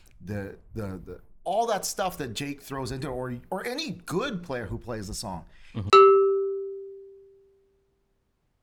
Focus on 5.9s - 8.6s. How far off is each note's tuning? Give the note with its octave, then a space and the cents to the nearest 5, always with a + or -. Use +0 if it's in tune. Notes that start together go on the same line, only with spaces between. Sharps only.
G4 +0 E6 -15